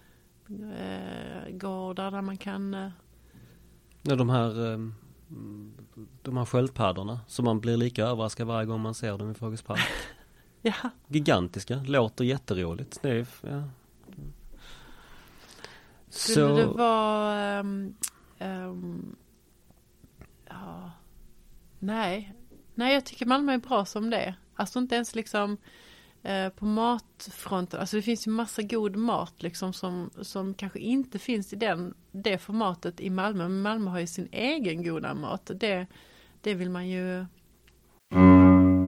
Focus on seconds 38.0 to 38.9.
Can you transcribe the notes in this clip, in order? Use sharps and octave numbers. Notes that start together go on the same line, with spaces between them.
F#2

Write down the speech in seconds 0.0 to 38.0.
eh, gårdar där man kan eh... Ja de här eh, De här sköldpaddorna som man blir lika överraskad varje gång man ser dem i Folkets Park. ja. Gigantiska, låter jätteroligt. Det är, ja. Skulle så... det vara um, um, Ja Nej Nej jag tycker Malmö är bra som det Alltså inte ens liksom eh, på matfronten, alltså det finns ju massa god mat liksom som, som kanske inte finns i den, det formatet i Malmö. Men Malmö har ju sin egen goda mat. Det, det vill man ju